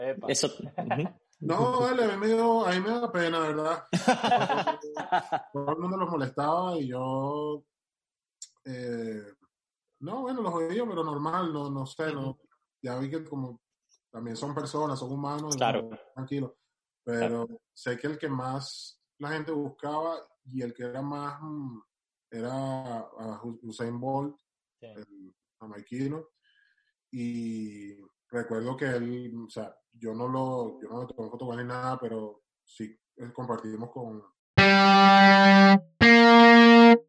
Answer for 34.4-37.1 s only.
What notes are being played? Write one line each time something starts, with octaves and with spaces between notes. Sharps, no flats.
G3
A#3